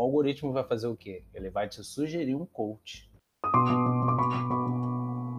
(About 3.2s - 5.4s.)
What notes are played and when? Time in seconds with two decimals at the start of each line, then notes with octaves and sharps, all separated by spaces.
3.44 D#6
3.54 B2 C6 D6
3.70 B2
3.86 B2
4.02 B2
4.08 D6
4.18 B2 B5 C#6
4.34 B2
4.50 B2 B5 C#6
4.66 B2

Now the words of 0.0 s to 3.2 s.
algoritmo vai fazer o quê? Ele vai te sugerir um coach,